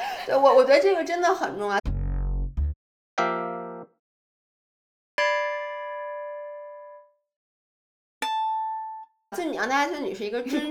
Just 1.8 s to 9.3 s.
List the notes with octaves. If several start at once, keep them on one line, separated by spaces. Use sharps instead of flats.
F#1 C#4
D2
F3 A#3 G4 E5 F5 G5
D5 B5 G#6 A6 C7 D7
A5